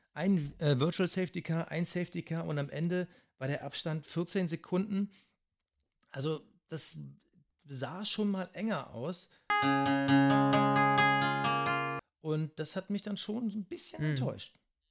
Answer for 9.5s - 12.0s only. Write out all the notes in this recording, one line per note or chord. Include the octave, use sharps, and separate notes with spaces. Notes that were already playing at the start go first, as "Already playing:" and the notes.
Already playing: G#4
C#3
C#3
C#3
G#3
G#3
G#4
G#4
F4
A#3
F4